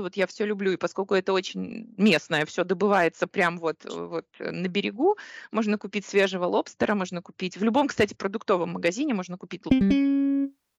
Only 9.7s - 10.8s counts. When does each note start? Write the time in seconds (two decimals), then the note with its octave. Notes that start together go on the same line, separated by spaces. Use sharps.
9.71 C4
9.81 G3
9.90 C#4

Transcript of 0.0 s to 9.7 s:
вот я все люблю, и поскольку это очень местное, все добывается прям вот, вот на берегу, можно купить свежего лобстера, можно купить, в любом, кстати, продуктовом магазине можно купить